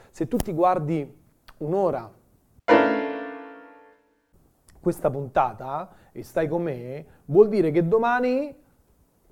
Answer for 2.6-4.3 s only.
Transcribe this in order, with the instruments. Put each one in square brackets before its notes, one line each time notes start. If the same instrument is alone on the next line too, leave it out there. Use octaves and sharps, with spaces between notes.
[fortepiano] A3 C#4 D4 A#4 B4 F5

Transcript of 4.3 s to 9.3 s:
questa puntata e stai con me, vuol dire che domani